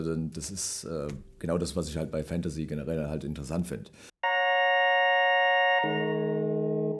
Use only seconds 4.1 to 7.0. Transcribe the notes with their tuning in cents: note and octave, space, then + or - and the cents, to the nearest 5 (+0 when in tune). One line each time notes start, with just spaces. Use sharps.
C#5 -5 F#5 -35 A#5 +0
D#3 +0 G#3 +40